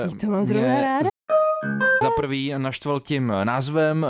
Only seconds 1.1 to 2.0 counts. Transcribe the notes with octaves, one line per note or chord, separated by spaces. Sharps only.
D#5
C#2
C5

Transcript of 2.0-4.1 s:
za prvý naštval tím názvem.